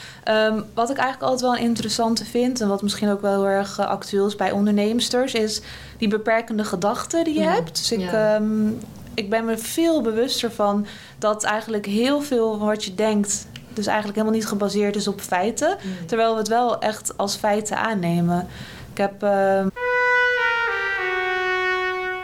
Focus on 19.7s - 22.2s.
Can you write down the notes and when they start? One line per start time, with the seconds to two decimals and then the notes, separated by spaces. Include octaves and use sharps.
19.78 B4
20.38 A#4
20.68 G4
20.98 F#4